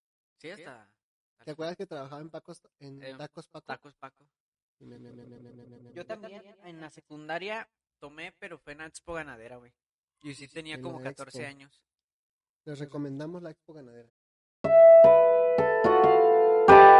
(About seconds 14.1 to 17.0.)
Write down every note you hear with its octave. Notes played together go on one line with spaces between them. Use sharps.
E5
B4
A4
F4 F#4 F#5
F5
G4 B4 D#5 A5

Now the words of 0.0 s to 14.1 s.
Sí, hasta... ¿Te acuerdas que trabajaba en Pacos, en Eh, Tacos Paco? Tacos Paco. Yo también en la secundaria tomé, pero fue en la Expo Ganadera, güey. Y sí tenía En como la 14 Expo. años. Les recomendamos la Expo Ganadera.